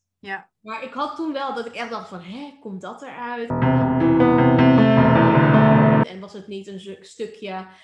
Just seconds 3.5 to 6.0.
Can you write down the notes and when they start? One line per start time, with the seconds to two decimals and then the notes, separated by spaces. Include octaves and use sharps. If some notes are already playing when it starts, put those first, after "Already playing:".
Already playing: E1
3.62 C3
3.81 C3
4.00 E3
4.20 B3
4.38 C3
4.59 C3
4.78 A3
4.97 E1
5.16 E2
5.34 D3
5.54 A3
5.74 E1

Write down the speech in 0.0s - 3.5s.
Ja, Maar ik had toen wel dat ik echt dacht van, hè, komt dat eruit?